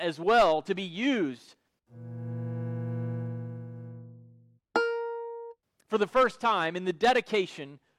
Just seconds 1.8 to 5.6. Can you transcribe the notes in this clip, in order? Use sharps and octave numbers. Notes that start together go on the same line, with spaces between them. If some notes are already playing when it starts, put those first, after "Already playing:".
A#2 E3
A#4